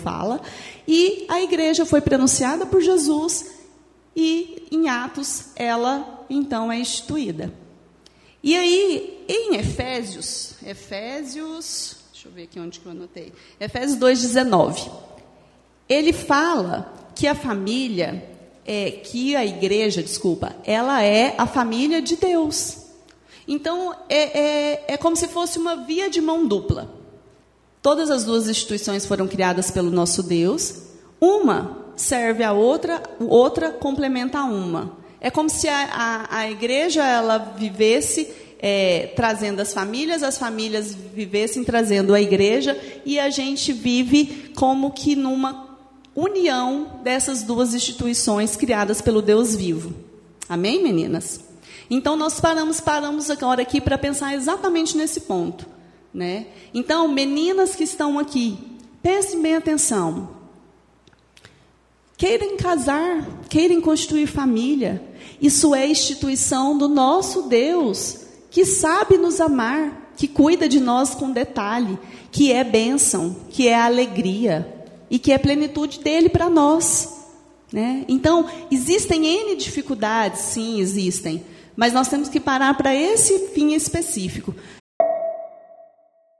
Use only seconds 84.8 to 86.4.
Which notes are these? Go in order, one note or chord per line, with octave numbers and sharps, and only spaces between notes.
E5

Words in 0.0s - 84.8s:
fala, e a igreja foi pronunciada por Jesus e em Atos ela então é instituída. E aí, em Efésios, Efésios, deixa eu ver aqui onde que eu anotei. Efésios 2:19. Ele fala que a família é, que a igreja, desculpa, ela é a família de Deus. Então, é, é, é como se fosse uma via de mão dupla. Todas as duas instituições foram criadas pelo nosso Deus. Uma serve a outra, outra complementa a uma. É como se a, a, a igreja ela vivesse é, trazendo as famílias, as famílias vivessem trazendo a igreja, e a gente vive como que numa união dessas duas instituições criadas pelo Deus vivo. Amém, meninas? Então nós paramos, paramos agora aqui para pensar exatamente nesse ponto, né? Então, meninas que estão aqui, prestem bem atenção. Querem casar, querem construir família. Isso é instituição do nosso Deus, que sabe nos amar, que cuida de nós com detalhe, que é bênção, que é alegria e que é plenitude dele para nós. Né? Então, existem N dificuldades, sim, existem, mas nós temos que parar para esse fim específico.